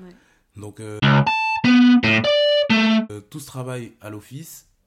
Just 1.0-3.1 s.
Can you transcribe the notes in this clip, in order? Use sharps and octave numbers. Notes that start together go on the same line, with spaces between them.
C#2
A5
B3
A2
D5
A3